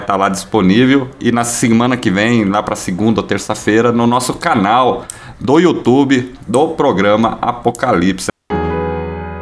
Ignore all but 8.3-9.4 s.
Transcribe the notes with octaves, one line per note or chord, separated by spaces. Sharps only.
E2 D#3 F#3 B3 G#4
B4